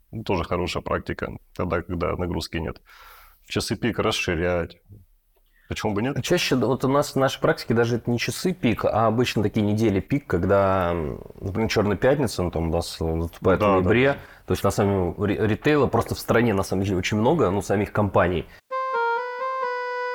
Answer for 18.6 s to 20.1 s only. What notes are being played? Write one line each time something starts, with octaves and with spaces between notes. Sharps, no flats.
C5
A#4
B4
C5
B4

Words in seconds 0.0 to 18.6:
Тоже хорошая практика, тогда, когда нагрузки нет. В часы пик расширять. Почему бы нет? Чаще вот у нас в нашей практике даже это не часы пик, а обычно такие недели пик, когда, например, Черная пятница, ну, там у нас наступает да, в ноябре, да. то есть на самом ритейла просто в стране на самом деле очень много, ну, самих компаний.